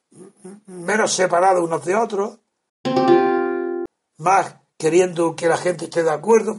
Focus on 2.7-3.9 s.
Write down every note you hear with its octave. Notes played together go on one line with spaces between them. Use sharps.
C4
G4
F4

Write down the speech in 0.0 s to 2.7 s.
menos separados unos de otros,